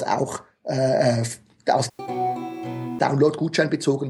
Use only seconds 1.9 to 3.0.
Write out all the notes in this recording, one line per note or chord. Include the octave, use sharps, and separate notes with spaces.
G4
B2 F#3 B3 F#4
E4
B2 F#3 B3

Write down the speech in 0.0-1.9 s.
auch äh, aus